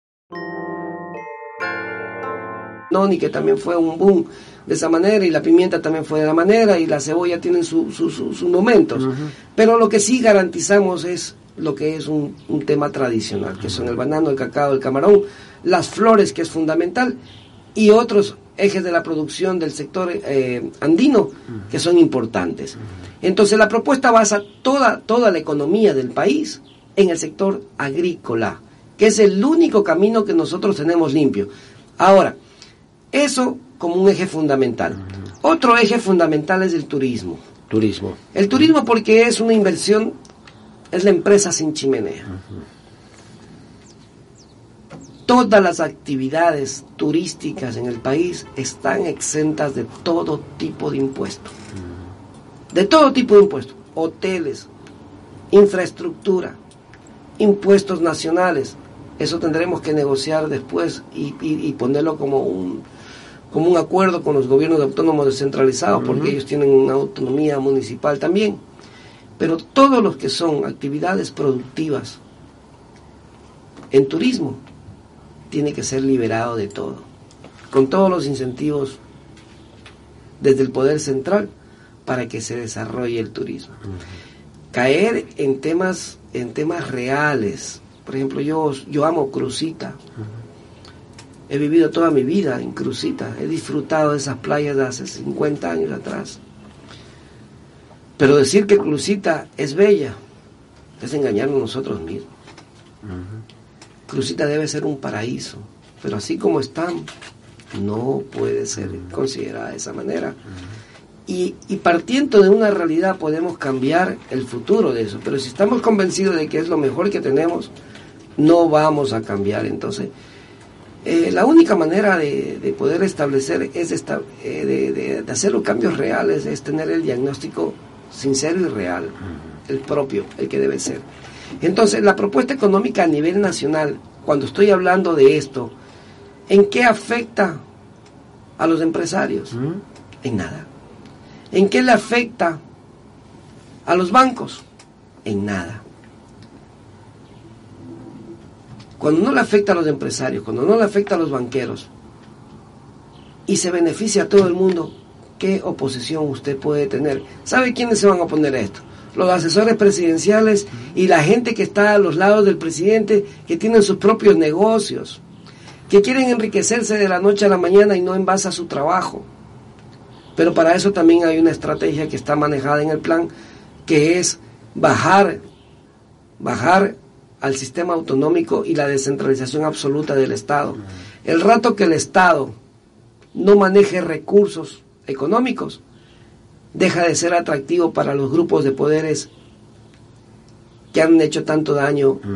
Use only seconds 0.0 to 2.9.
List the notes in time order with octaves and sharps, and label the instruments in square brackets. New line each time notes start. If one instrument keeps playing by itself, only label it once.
[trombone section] G2 E3 F3 [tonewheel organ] E4 F4 G4 [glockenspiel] C6 A#6
[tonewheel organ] A4 A#4 D5 [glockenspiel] A5 C7
[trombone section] F#2 A2 [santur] C5 F5 G#5 [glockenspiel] F#6 A6 D7
[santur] C4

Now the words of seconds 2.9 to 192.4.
noni, que también fue un boom de esa manera, y la pimienta también fue de la manera, y la cebolla tienen sus momentos. Pero lo que sí garantizamos es lo que es un, tema tradicional, que son el banano, el cacao, el camarón, las flores, que es fundamental, y otros ejes de la producción del sector eh, andino que son importantes. Entonces la propuesta basa toda, toda la economía del país en el sector agrícola, que es el único camino que nosotros tenemos limpio. Ahora, eso como un eje fundamental. Otro eje fundamental es el turismo. Turismo. El turismo porque es una inversión, es la empresa sin chimenea. Todas las actividades turísticas en el país están exentas de todo tipo de impuestos de todo tipo de impuestos, hoteles, infraestructura, impuestos nacionales, Eso tendremos que negociar después y, ponerlo como un, como un acuerdo con los gobiernos autónomos descentralizados, porque ellos tienen una autonomía municipal también. Pero todos los que son actividades productivas en turismo, tiene que ser liberado de todo, con todos los incentivos desde el poder central para que se desarrolle el turismo. Caer en temas, en temas reales. Por ejemplo, yo, yo amo Crucita. He vivido toda mi vida en Crucita. He disfrutado de esas playas de hace 50 años atrás. Pero decir que Crucita es bella es engañarnos nosotros mismos. Crucita debe ser un paraíso, pero así como están, no puede ser considerada de esa manera. Y, partiendo de una realidad podemos cambiar el futuro de eso, pero si estamos convencidos de que es lo mejor que tenemos, no vamos a cambiar. Entonces, eh, la única manera de, poder establecer, es eh, de, hacer los cambios reales, es tener el diagnóstico sincero y real, el propio, el que debe ser. Entonces, la propuesta económica a nivel nacional, cuando estoy hablando de esto, ¿en qué afecta a los empresarios? En nada. ¿En qué le afecta a los bancos? En nada. Cuando no le afecta a los empresarios, cuando no le afecta a los banqueros y se beneficia a todo el mundo, ¿qué oposición usted puede tener? ¿Sabe quiénes se van a oponer a esto? Los asesores presidenciales y la gente que está a los lados del presidente, que tienen sus propios negocios, que quieren enriquecerse de la noche a la mañana y no en base a su trabajo. Pero para eso también hay una estrategia que está manejada en el plan, que es bajar, bajar al sistema autonómico y la descentralización absoluta del Estado. El rato que el Estado no maneje recursos económicos, deja de ser atractivo para los grupos de poderes que han hecho tanto daño